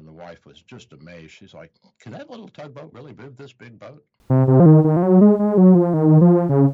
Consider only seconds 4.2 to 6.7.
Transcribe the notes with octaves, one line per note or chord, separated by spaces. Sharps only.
C3
C3
F3
D#3
D#3
F3
F#3
G#3
G#3
F#3
F3
D#3
F3
C#3